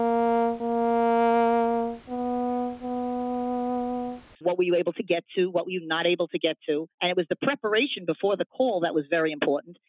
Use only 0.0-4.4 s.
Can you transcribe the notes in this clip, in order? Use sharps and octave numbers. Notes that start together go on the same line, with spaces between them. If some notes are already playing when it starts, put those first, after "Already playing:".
Already playing: A#3
A#3
B3
B3